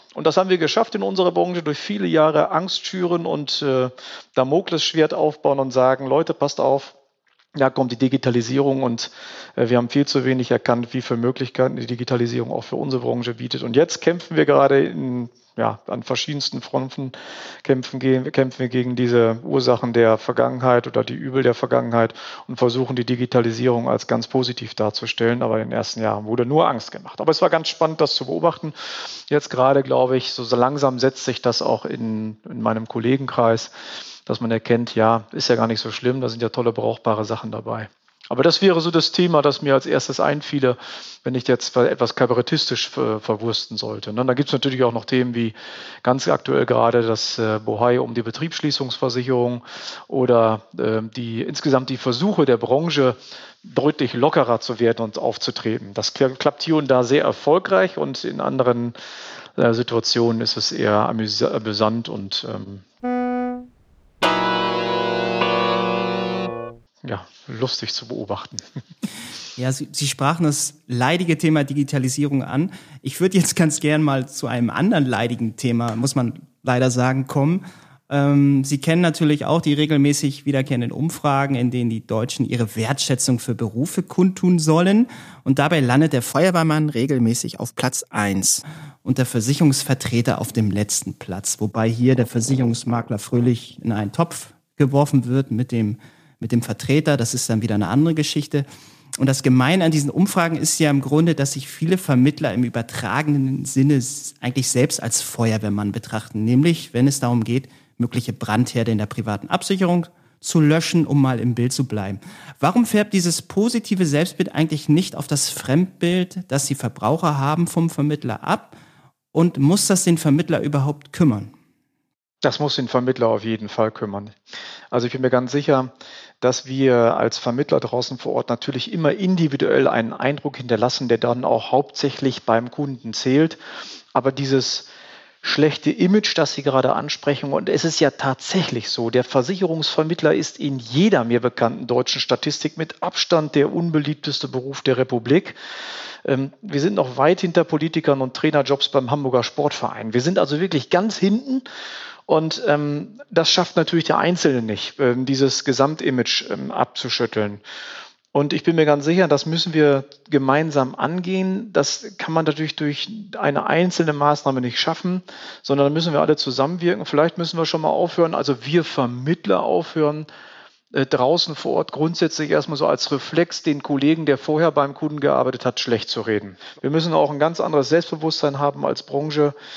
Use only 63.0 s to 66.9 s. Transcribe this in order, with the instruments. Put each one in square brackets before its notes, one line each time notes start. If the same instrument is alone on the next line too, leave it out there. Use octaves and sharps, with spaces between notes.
[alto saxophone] B3
[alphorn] A#2 [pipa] E3 D#4 E4 [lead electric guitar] F#3 [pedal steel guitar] B4
[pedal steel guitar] B4 C#5 D5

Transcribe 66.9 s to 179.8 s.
ja, lustig zu beobachten. Ja, Sie, Sie sprachen das leidige Thema Digitalisierung an. Ich würde jetzt ganz gern mal zu einem anderen leidigen Thema, muss man leider sagen, kommen. Ähm, Sie kennen natürlich auch die regelmäßig wiederkehrenden Umfragen, in denen die Deutschen ihre Wertschätzung für Berufe kundtun sollen. Und dabei landet der Feuerwehrmann regelmäßig auf Platz eins und der Versicherungsvertreter auf dem letzten Platz. Wobei hier der Versicherungsmakler fröhlich in einen Topf geworfen wird mit dem mit dem Vertreter, das ist dann wieder eine andere Geschichte. Und das Gemeine an diesen Umfragen ist ja im Grunde, dass sich viele Vermittler im übertragenen Sinne eigentlich selbst als Feuerwehrmann betrachten, nämlich wenn es darum geht, mögliche Brandherde in der privaten Absicherung zu löschen, um mal im Bild zu bleiben. Warum färbt dieses positive Selbstbild eigentlich nicht auf das Fremdbild, das die Verbraucher haben vom Vermittler ab? Und muss das den Vermittler überhaupt kümmern? Das muss den Vermittler auf jeden Fall kümmern. Also ich bin mir ganz sicher, dass wir als Vermittler draußen vor Ort natürlich immer individuell einen Eindruck hinterlassen, der dann auch hauptsächlich beim Kunden zählt. Aber dieses schlechte Image, das Sie gerade ansprechen. Und es ist ja tatsächlich so, der Versicherungsvermittler ist in jeder mir bekannten deutschen Statistik mit Abstand der unbeliebteste Beruf der Republik. Ähm, wir sind noch weit hinter Politikern und Trainerjobs beim Hamburger Sportverein. Wir sind also wirklich ganz hinten. Und ähm, das schafft natürlich der Einzelne nicht, ähm, dieses Gesamtimage ähm, abzuschütteln. Und ich bin mir ganz sicher, das müssen wir gemeinsam angehen. Das kann man natürlich durch eine einzelne Maßnahme nicht schaffen, sondern da müssen wir alle zusammenwirken. Vielleicht müssen wir schon mal aufhören, also wir Vermittler aufhören, äh, draußen vor Ort grundsätzlich erstmal so als Reflex den Kollegen, der vorher beim Kunden gearbeitet hat, schlecht zu reden. Wir müssen auch ein ganz anderes Selbstbewusstsein haben als Branche,